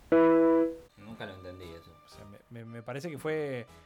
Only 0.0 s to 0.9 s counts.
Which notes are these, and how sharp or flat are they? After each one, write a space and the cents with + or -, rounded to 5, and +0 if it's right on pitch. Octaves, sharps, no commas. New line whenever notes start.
E4 +0 B4 -5